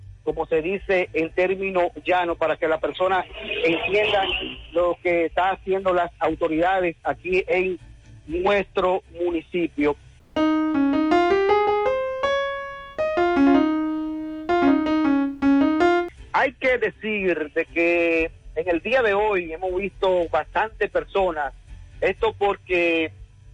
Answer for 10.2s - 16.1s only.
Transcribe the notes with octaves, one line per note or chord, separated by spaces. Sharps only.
D#4
C#4
D#4
F4
G4
G#4
G#4
C5
C#5
D#5
F4
C#4
F4
D#4
F4
C#4
D#4
D#4
C#4
C#4
D#4
F4